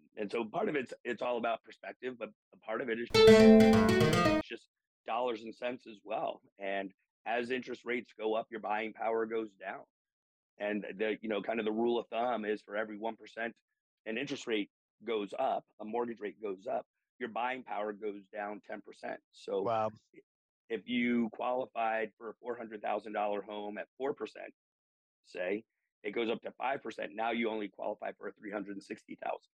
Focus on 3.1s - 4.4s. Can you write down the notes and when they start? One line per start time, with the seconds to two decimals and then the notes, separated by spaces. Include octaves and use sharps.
3.14 A4
3.27 A3
3.40 C4
3.60 C4
3.73 G2
3.89 F#4
4.00 D#3
4.13 F3
4.25 D#4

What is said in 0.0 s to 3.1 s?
and so part of it's it's all about perspective, but a part of it is